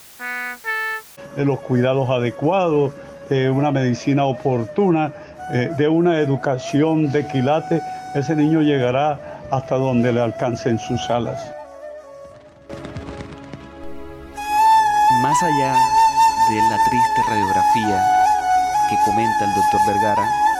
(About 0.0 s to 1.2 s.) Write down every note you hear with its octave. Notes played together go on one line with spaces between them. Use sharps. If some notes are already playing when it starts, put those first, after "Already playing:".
B3
A4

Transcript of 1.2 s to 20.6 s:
de los cuidados adecuados, de una medicina oportuna, eh, de una educación de quilate, ese niño llegará hasta donde le alcancen sus alas. Más allá de la triste radiografía que comenta el doctor Vergara,